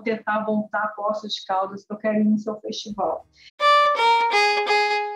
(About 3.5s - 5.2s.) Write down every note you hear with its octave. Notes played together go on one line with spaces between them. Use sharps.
D5
A#4
G#4
G#4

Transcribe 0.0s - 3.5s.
tentar voltar a Poços de Caldas, que eu quero ir no seu festival.